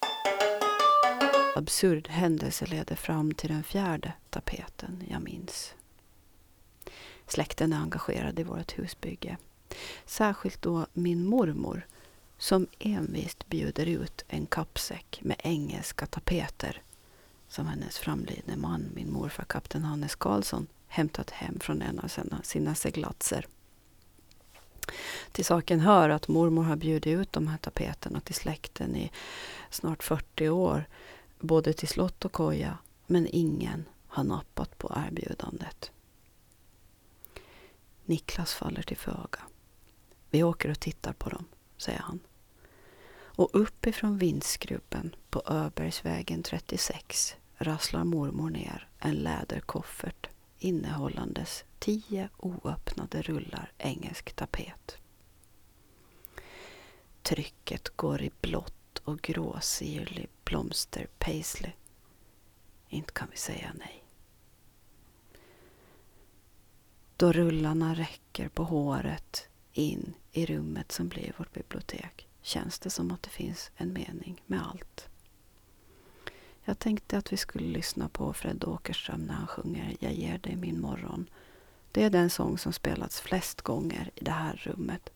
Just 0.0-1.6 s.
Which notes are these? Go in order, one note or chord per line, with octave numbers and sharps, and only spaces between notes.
A5
G3
G#3
G#4
D5
B3
C#4
C#5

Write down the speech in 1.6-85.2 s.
absurd händelse leder fram till den fjärde tapeten jag minns. Släkten är engagerad i vårt husbygge. Särskilt då min mormor som envist bjuder ut en kappsäck med engelska tapeter som hennes framlidne man, min morfar kapten Hannes Karlsson, hämtat hem från en av sina, seglatser. Till saken hör att mormor har bjudit ut de här tapeterna till släkten i snart 40 år, både till slott och koja, men ingen har nappat på erbjudandet. Niklas faller till föga. Vi åker och tittar på dem, säger han. Och uppifrån vindskrubben på Öbergsvägen 36 rasslar mormor ner en läderkoffert innehållandes tio oöppnade rullar engelsk tapet. Trycket går i blått och gråsirlig blomster paisley. Inte kan vi säga nej. Då rullarna räcker på håret in i rummet som blir vårt bibliotek känns det som att det finns en mening med allt. Jag tänkte att vi skulle lyssna på Fred Åkerström när han sjunger Jag ger dig min morgon. Det är den sång som spelats flest gånger i det här rummet